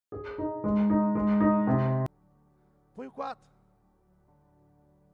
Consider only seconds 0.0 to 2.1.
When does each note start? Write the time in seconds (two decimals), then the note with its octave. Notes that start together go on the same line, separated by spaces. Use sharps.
0.12 G#4
0.38 D#4
0.64 G#3
0.90 D#4
1.15 G#3
1.40 D#4
1.67 C3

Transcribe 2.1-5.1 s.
Põe o 4.